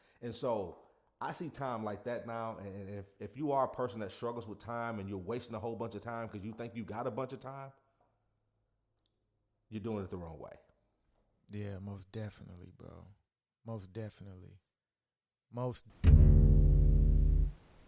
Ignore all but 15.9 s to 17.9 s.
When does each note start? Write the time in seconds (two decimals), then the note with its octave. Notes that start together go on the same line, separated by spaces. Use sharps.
16.04 F1 D2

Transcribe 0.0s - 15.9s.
And so I see time like that now. And if, if you are a person that struggles with time and you're wasting a whole bunch of time because you think you got a bunch of time, you're doing it the wrong way. Yeah, most definitely, bro. Most definitely. Most